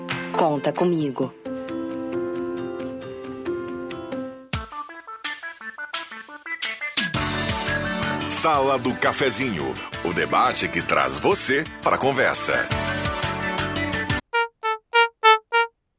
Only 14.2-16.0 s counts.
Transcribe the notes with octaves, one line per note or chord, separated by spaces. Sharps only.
A#4
A4
A#4
A4
A#4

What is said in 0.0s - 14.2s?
Conta comigo. Sala do Cafezinho, o debate que traz você para a conversa.